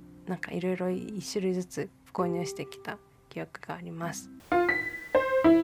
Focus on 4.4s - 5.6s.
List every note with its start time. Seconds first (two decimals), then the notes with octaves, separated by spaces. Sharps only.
4.52 F4
4.69 B6
5.15 C5
5.44 E4